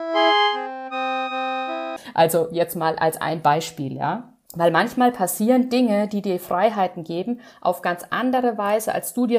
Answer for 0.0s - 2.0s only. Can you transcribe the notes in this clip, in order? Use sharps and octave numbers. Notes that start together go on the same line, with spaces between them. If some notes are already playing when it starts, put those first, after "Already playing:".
Already playing: E4
G#4 C6
C4
C4 D#6
C4
E4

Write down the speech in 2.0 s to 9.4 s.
Also jetzt mal als ein Beispiel, ja. Weil manchmal passieren Dinge, die dir Freiheiten geben, auf ganz andere Weise, als du dir